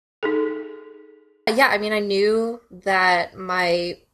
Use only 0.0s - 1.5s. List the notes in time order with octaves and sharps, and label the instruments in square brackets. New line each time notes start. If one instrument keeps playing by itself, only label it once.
[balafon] D#4 G#4 A4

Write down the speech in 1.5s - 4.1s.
yeah. I mean, I knew that my